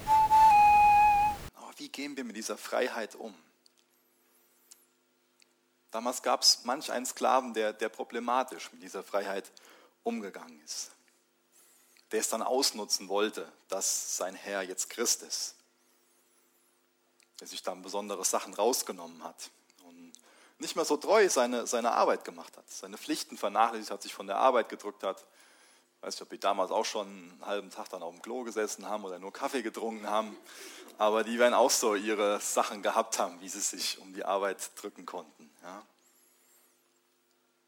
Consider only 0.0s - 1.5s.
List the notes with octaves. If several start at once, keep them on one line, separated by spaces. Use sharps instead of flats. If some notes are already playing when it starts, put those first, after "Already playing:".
A5
A5
G#5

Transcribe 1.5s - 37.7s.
Aber wie gehen wir mit dieser Freiheit um? Damals gab es manch einen Sklaven, der, der problematisch mit dieser Freiheit umgegangen ist der es dann ausnutzen wollte, dass sein Herr jetzt Christ ist. Der sich dann besondere Sachen rausgenommen hat und nicht mehr so treu seine, seine Arbeit gemacht hat, seine Pflichten vernachlässigt hat, sich von der Arbeit gedrückt hat. Ich weiß nicht, ob die damals auch schon einen halben Tag dann auf dem Klo gesessen haben oder nur Kaffee getrunken haben, aber die werden auch so ihre Sachen gehabt haben, wie sie sich um die Arbeit drücken konnten. Ja.